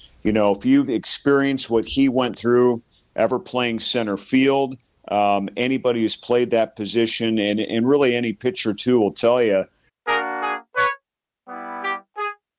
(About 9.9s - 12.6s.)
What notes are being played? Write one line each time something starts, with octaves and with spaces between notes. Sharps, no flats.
A#3 D4 F#4 G#4 A#4
G#4
B4 C#5
G3 B3 E4
G4
G#4